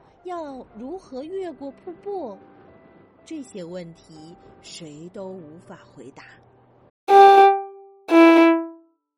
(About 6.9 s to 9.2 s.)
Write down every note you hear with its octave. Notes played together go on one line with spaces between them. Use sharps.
G4
E4